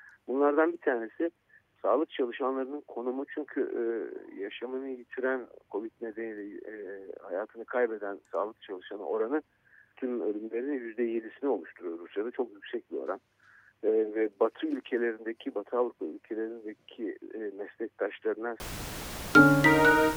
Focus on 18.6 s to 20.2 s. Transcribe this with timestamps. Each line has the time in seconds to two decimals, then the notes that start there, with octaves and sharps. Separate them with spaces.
19.35 D3 C#4 F6
19.64 D#4 A#4 B6
19.85 F#6